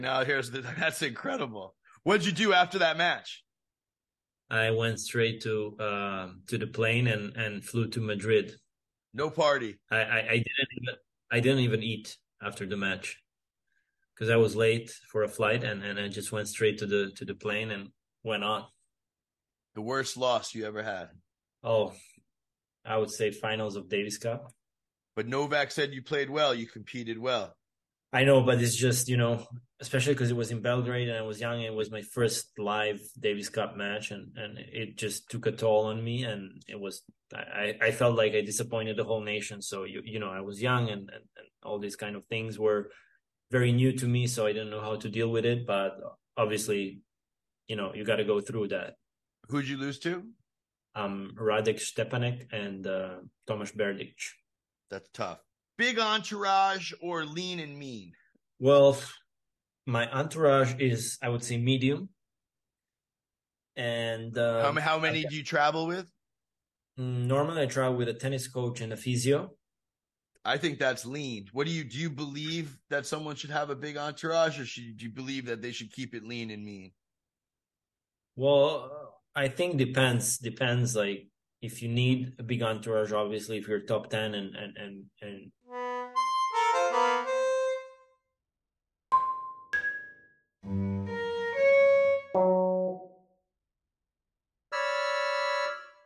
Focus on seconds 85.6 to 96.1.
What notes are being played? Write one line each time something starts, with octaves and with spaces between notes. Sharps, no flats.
B3
C6
A4 A#4
F4 C5
A#3 B3
C5
C6
G#6
G2
A#4
C#5
F#3
C#5 D5 B5 E6 F6